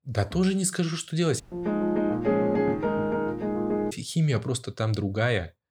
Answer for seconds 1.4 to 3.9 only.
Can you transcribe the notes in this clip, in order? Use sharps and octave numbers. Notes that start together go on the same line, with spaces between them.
F3
G#3 D#4
F3
G#3 D#4
A#2
F3 G#3 C#4 G#4
A#2
F3 G#3 C#4 G#4
D#3
G#3 D#4 A#4
D#3
G#3 D#4 A#4
A#2
G#3 D#4 G#4
A#2
G#3 D#4 G#4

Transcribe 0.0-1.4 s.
Да тоже не скажу, что делать.